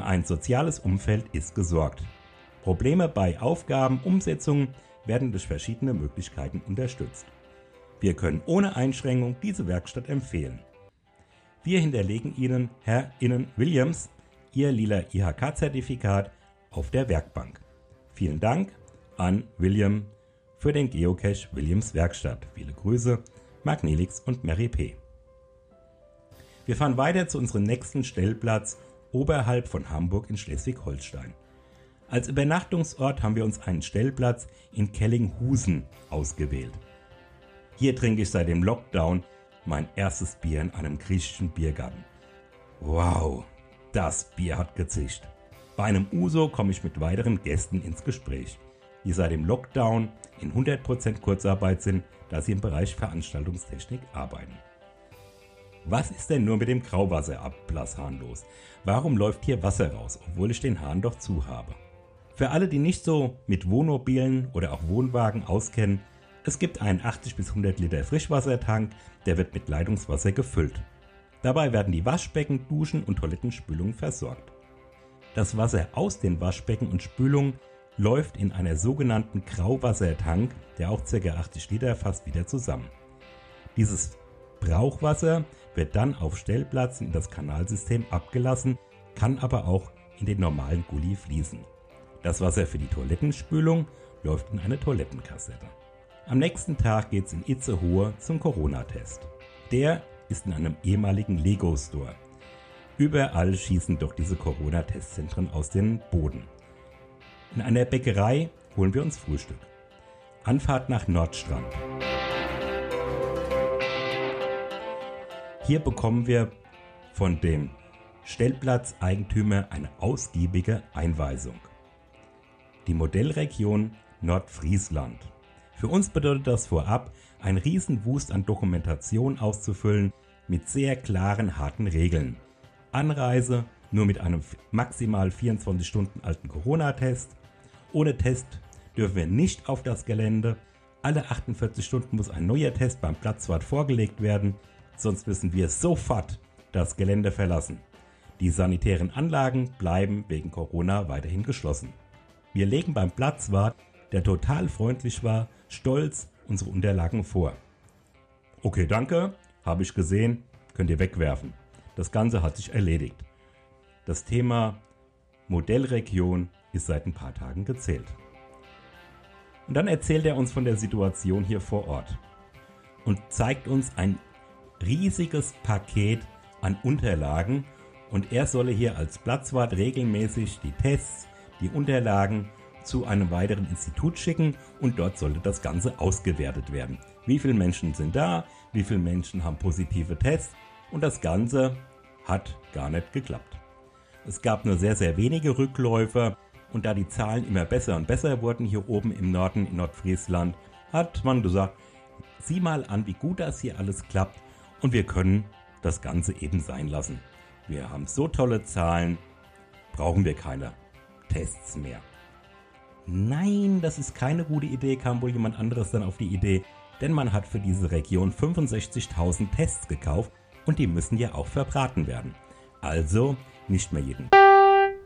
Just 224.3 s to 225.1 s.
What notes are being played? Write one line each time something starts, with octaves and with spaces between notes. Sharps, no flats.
G4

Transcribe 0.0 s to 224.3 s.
ein soziales Umfeld ist gesorgt. Probleme bei Aufgabenumsetzung werden durch verschiedene Möglichkeiten unterstützt. Wir können ohne Einschränkung diese Werkstatt empfehlen. Wir hinterlegen Ihnen, Herr Innen Williams, Ihr lila IHK-Zertifikat auf der Werkbank. Vielen Dank an William für den Geocache Williams Werkstatt. Viele Grüße, Mark Nelix und Mary P. Wir fahren weiter zu unserem nächsten Stellplatz oberhalb von Hamburg in Schleswig-Holstein. Als Übernachtungsort haben wir uns einen Stellplatz in Kellinghusen ausgewählt. Hier trinke ich seit dem Lockdown mein erstes Bier in einem griechischen Biergarten. Wow, das Bier hat gezischt. Bei einem Uso komme ich mit weiteren Gästen ins Gespräch, die seit dem Lockdown in 100% Kurzarbeit sind, da sie im Bereich Veranstaltungstechnik arbeiten. Was ist denn nur mit dem Grauwasserablasshahn los? Warum läuft hier Wasser raus, obwohl ich den Hahn doch zu habe? Für alle, die nicht so mit Wohnmobilen oder auch Wohnwagen auskennen, es gibt einen 80 bis 100 Liter Frischwassertank, der wird mit Leitungswasser gefüllt. Dabei werden die Waschbecken, Duschen und Toilettenspülungen versorgt. Das Wasser aus den Waschbecken und Spülungen läuft in einer sogenannten Grauwassertank, der auch ca. 80 Liter fasst, wieder zusammen. Dieses Brauchwasser wird dann auf Stellplatz in das Kanalsystem abgelassen, kann aber auch in den normalen Gully fließen. Das Wasser für die Toilettenspülung läuft in eine Toilettenkassette. Am nächsten Tag geht's in Itzehoe zum Corona-Test. Der ist in einem ehemaligen Lego-Store. Überall schießen doch diese Corona-Testzentren aus dem Boden. In einer Bäckerei holen wir uns Frühstück. Anfahrt nach Nordstrand. Hier bekommen wir von dem Stellplatzeigentümer eine ausgiebige Einweisung. Die Modellregion Nordfriesland. Für uns bedeutet das vorab, ein Riesenwust an Dokumentation auszufüllen mit sehr klaren, harten Regeln. Anreise nur mit einem maximal 24 Stunden alten Corona-Test. Ohne Test dürfen wir nicht auf das Gelände. Alle 48 Stunden muss ein neuer Test beim Platzwart vorgelegt werden sonst müssen wir sofort das Gelände verlassen. Die sanitären Anlagen bleiben wegen Corona weiterhin geschlossen. Wir legen beim Platzwart, der total freundlich war, stolz unsere Unterlagen vor. Okay, danke, habe ich gesehen, könnt ihr wegwerfen. Das Ganze hat sich erledigt. Das Thema Modellregion ist seit ein paar Tagen gezählt. Und dann erzählt er uns von der Situation hier vor Ort und zeigt uns ein riesiges Paket an Unterlagen und er solle hier als Platzwart regelmäßig die Tests, die Unterlagen zu einem weiteren Institut schicken und dort sollte das Ganze ausgewertet werden. Wie viele Menschen sind da? Wie viele Menschen haben positive Tests? Und das Ganze hat gar nicht geklappt. Es gab nur sehr, sehr wenige Rückläufer und da die Zahlen immer besser und besser wurden hier oben im Norden in Nordfriesland, hat man gesagt, sieh mal an, wie gut das hier alles klappt und wir können das Ganze eben sein lassen. Wir haben so tolle Zahlen, brauchen wir keine Tests mehr. Nein, das ist keine gute Idee, kam wohl jemand anderes dann auf die Idee, denn man hat für diese Region 65.000 Tests gekauft und die müssen ja auch verbraten werden. Also nicht mehr jeden